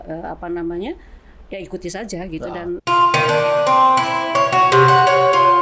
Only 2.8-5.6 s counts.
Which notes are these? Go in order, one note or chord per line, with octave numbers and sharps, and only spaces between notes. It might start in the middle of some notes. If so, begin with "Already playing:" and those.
F4
D#3
D4
C4
E4
C#5
F#4
C3
F#5
C#5
F4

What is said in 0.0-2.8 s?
eh, apa namanya ya ikuti saja gitu Ya. dan